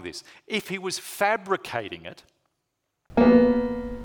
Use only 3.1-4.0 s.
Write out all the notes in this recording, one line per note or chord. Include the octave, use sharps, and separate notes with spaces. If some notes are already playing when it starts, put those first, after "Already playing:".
A#3 B3